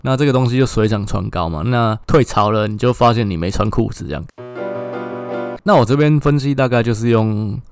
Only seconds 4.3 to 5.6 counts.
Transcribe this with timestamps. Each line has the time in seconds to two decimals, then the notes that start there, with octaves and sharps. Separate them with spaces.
4.38 B2
4.55 G3 B3 D4 F4
4.75 B2
4.93 G3 B3 D4 F4
5.11 B2
5.29 G3 B3 D4 F4